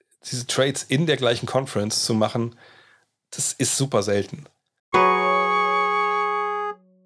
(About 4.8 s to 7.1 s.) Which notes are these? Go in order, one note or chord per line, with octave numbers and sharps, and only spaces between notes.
F#3 G#4 B4 C#5 C#6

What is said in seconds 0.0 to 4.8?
diese Trades in der gleichen Conference zu machen, das ist super selten.